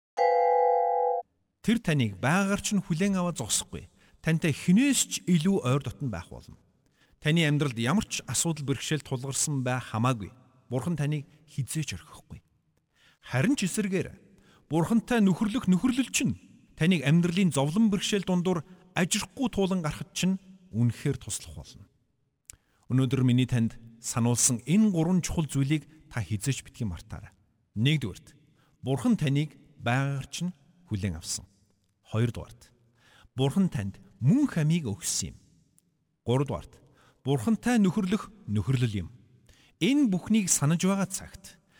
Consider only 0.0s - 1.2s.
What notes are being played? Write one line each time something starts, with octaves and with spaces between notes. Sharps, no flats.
B4 C5 F5 G5 G#5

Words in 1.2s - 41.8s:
Тэр таныг байгаарч нь хүлээн аваа зогсохгүй тантай хинээс ч илүү ойр дотн байх болно. Таны амьдралд ямар ч асуудал бэрхшээл тулгарсан бай хамаагүй. Бурхан таныг хизээч орхихгүй. Харин ч эсэргээр Бурхантай нөхөрлөх нөхөрлөл чинь таныг амьдралын зовлон бэрхшээл дундуур ажирахгүй туулан гарахд чинь үнэхээр туслах болно. Өнөөдөр миний танд сануулсан энэ гурван чухал зүйлийг та хизээч битгий мартаарай. Нэгдүгürt Бурхан таныг байгаарч нь хүлээн авсан. Хоёрдугаарт Бурхан танд мөн хамийг өгсөн юм. 3 дугаарт Бурхантай нөхөрлөх нөхөрлөл юм. Энэ бүхнийг санаж байгаа цагт